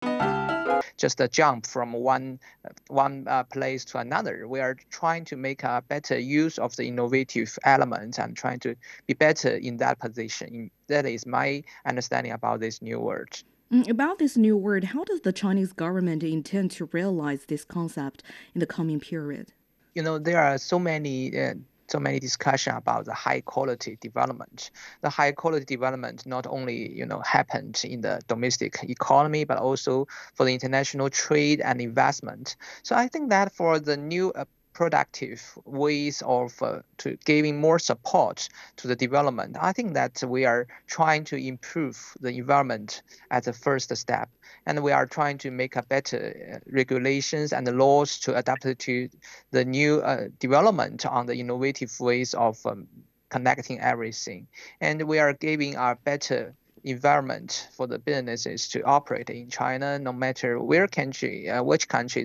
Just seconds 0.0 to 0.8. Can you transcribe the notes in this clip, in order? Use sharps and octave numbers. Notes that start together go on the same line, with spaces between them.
B3 D#5
C#2 G4 A5 F6
E4 F6
C4 G#4 B4 F5 G#5